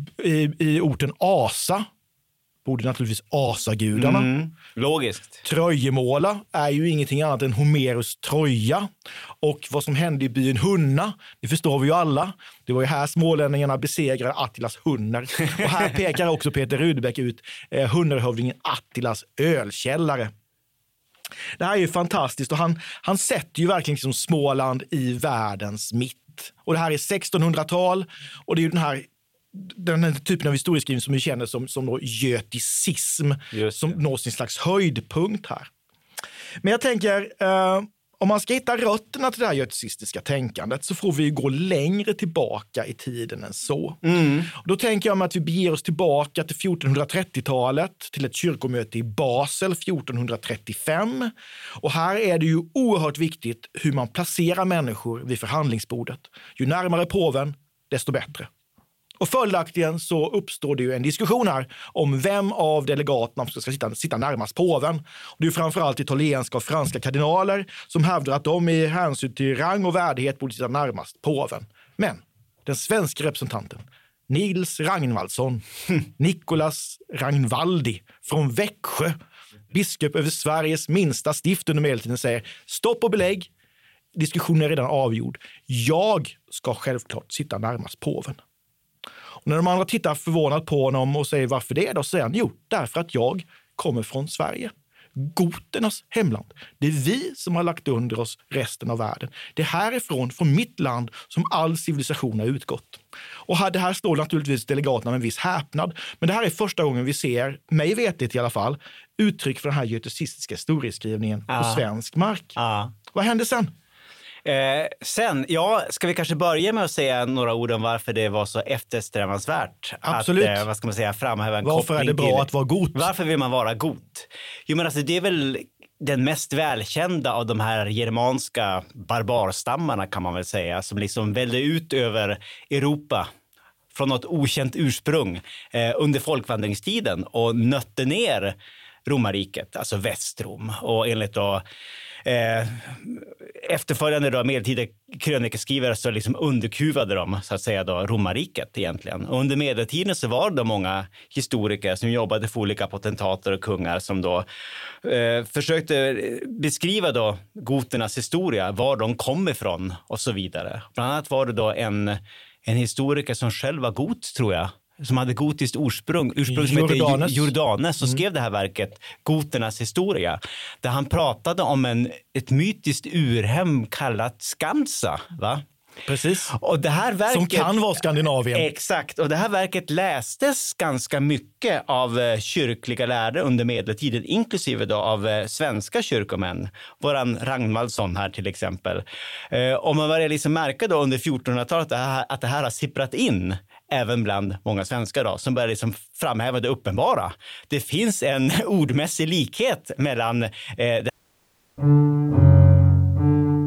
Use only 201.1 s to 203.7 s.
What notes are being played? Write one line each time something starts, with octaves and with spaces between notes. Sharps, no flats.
D3
F#2 C#3
D3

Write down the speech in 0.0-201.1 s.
i, i orten Asa, borde naturligtvis asagudarna. Logiskt. Tröjemåla är ju ingenting annat än Homerus Troja. Och vad som hände i byn Hunna, det förstår vi ju alla. Det var ju här smålänningarna besegrade Attilas hunner. Och här pekar också Peter Rudbeck ut eh, hunnerhövdingen Attilas ölkällare. Det här är ju fantastiskt och han, han sätter ju verkligen liksom Småland i världens mitt. Och det här är 1600-tal och det är ju den här den här typen av historieskrivning som vi känner som, som då göticism, som når sin slags höjdpunkt här. Men jag tänker, eh, om man ska hitta rötterna till det här göticistiska tänkandet så får vi gå längre tillbaka i tiden än så. Och då tänker jag mig att vi beger oss tillbaka till 1430-talet, till ett kyrkomöte i Basel 1435. Och här är det ju oerhört viktigt hur man placerar människor vid förhandlingsbordet. Ju närmare påven, desto bättre. Och följaktligen så uppstår det ju en diskussion här om vem av delegaterna som ska sitta, sitta närmast påven. Och det är framförallt italienska och franska kardinaler som hävdar att de i hänsyn till rang och värdighet borde sitta närmast påven. Men den svenska representanten, Nils Ragnvaldsson, Nicolas Ragnvaldi från Växjö, biskop över Sveriges minsta stift under medeltiden, säger stopp och belägg. Diskussionen är redan avgjord. Jag ska självklart sitta närmast påven. Och när de andra tittar förvånat på honom och säger varför det, då säger han jo, därför att jag kommer från Sverige goternas hemland. Det är vi som har lagt under oss resten av världen. Det är härifrån, från mitt land, som all civilisation har utgått. Och det här står naturligtvis delegaterna med en viss häpnad. Men det här är första gången vi ser, mig vetligt i alla fall, uttryck för den här götesistiska historieskrivningen Ja. på svensk mark. Ja. Vad hände sen? Eh, sen, ja, ska vi kanske börja med att säga några ord om varför det var så eftersträvansvärt Absolut. att eh, vad ska man säga, framhäva en Varför är det bra till, att vara god? Varför vill man vara god? Jo, men alltså, det är väl den mest välkända av de här germanska barbarstammarna kan man väl säga, som liksom välde ut över Europa från något okänt ursprung eh, under folkvandringstiden och nötte ner romarriket, alltså Västrom. Och enligt då, eh, efterföljande då, medeltida krönikeskrivare så liksom underkuvade de så att säga då, romarriket egentligen. Och under medeltiden så var det många historiker som jobbade för olika potentater och kungar som då eh, försökte beskriva då goternas historia, var de kom ifrån och så vidare. Bland annat var det då en, en historiker som själv var got, tror jag, som hade gotiskt ursprung, ursprung som heter Jordanes. Ju- Jordanes, som skrev det här verket Goternas historia, där han pratade om en, ett mytiskt urhem kallat Skansa. Va? Precis. Och det här verket, Som kan vara Skandinavien. Exakt, och det här verket lästes ganska mycket av eh, kyrkliga lärare under medeltiden, inklusive då av eh, svenska kyrkomän. Våran Ragnvaldsson här till exempel. Eh, Och man börjar liksom märka då under 1400-talet att det här- att det här har sipprat in även bland många svenskar då, som börjar liksom framhäva det uppenbara. Det finns en ordmässig likhet mellan eh, det